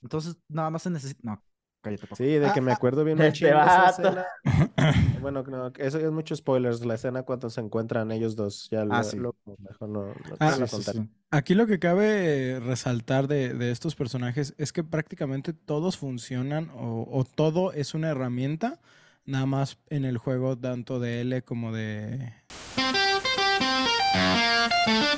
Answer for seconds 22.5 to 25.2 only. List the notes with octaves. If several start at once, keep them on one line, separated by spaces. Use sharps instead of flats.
C4
G4
C5
G4
C4
A#4
G5
F#2
A#3
F5
A3
D4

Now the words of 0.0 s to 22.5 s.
entonces nada más se necesita, no, cállate. Paco. Sí, de que me acuerdo bien Este escena. Bueno, no, eso es muchos spoilers, la escena cuando se encuentran ellos dos. Ya Ah, lo, sí. lo- mejor no, no Ah, Sí, sí. Aquí lo que cabe resaltar de, de estos personajes es que prácticamente todos funcionan o, o todo es una herramienta, nada más en el juego tanto de L como de,